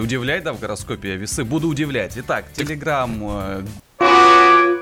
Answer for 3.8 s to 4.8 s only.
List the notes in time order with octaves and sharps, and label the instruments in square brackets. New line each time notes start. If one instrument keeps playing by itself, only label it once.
[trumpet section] B3 C#4 F#4 [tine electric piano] F4 [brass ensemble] B4 C#5 [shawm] D6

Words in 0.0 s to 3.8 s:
удивляй, да, в гороскопе весы. Буду удивлять. Итак, Телеграм э,